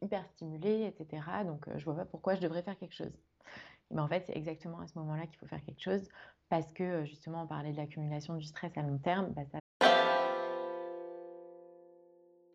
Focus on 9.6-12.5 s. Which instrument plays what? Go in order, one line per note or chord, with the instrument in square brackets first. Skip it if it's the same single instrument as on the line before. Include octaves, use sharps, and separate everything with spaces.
[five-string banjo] F3 B3 G4 E5 F5